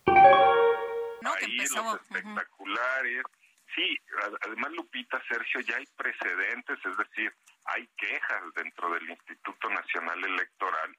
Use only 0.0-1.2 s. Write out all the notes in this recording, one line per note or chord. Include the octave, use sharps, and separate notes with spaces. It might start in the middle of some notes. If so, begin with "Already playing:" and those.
G4
G5
C#5
C#6
A#4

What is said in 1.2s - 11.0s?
¿no? que empezó los espectaculares. Sí, además Lupita, Sergio, ya hay precedentes, es decir, hay quejas dentro del Instituto Nacional Electoral